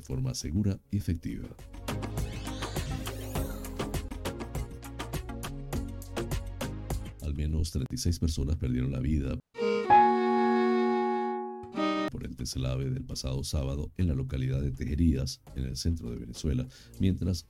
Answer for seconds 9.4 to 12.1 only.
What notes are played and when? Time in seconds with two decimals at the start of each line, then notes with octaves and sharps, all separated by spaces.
9.56 G#3 A#4
9.90 A#3 F#4 G#5
11.74 G3 D#4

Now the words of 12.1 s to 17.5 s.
por el deslave del pasado sábado en la localidad de Tejerías, en el centro de Venezuela, mientras